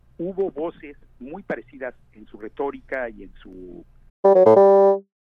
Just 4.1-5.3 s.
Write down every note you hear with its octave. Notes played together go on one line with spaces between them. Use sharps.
G3
F#3
A2
G3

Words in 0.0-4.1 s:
hubo voces muy parecidas en su retórica y en su